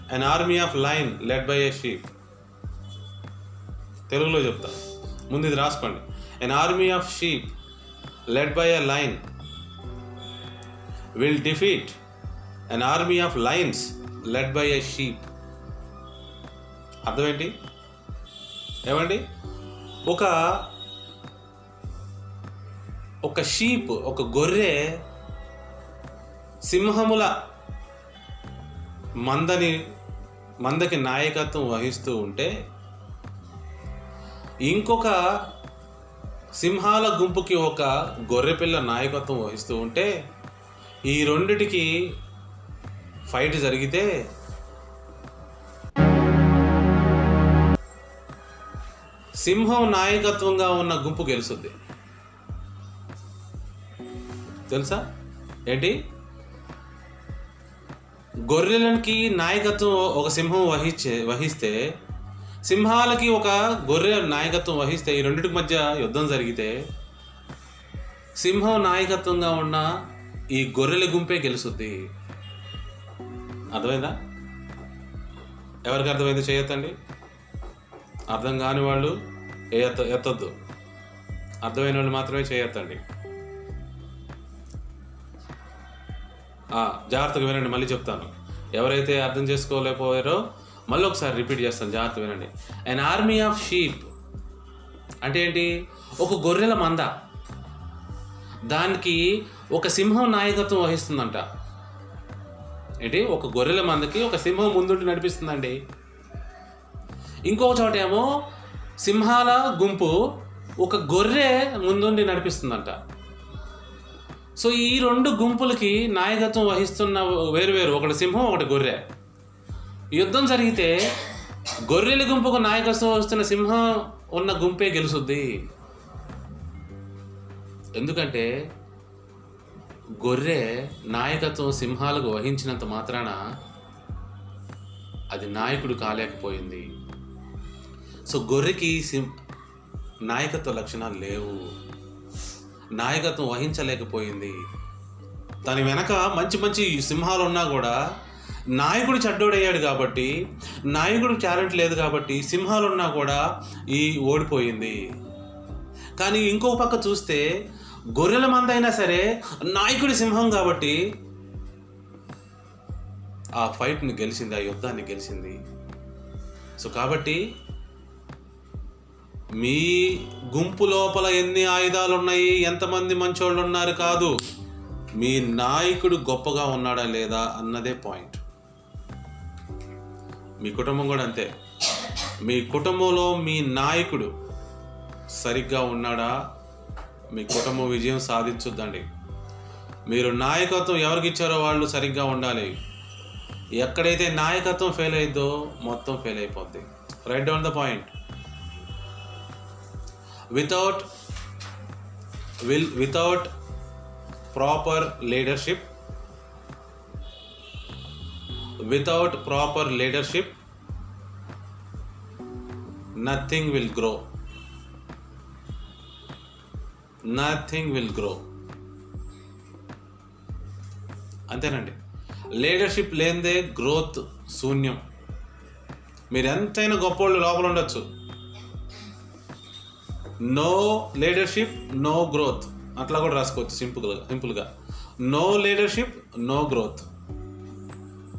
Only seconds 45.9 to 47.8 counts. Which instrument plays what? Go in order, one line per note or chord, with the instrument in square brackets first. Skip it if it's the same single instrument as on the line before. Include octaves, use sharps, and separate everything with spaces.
[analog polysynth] D#2 D#3 F#3 C#4